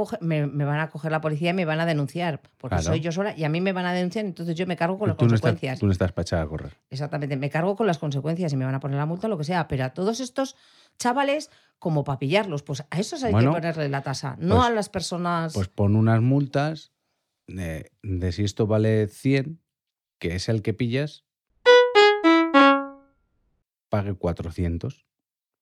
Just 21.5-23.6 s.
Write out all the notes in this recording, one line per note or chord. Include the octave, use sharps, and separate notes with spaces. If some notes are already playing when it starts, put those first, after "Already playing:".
B4
G#4
E4
C#4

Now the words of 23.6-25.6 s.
pague 400.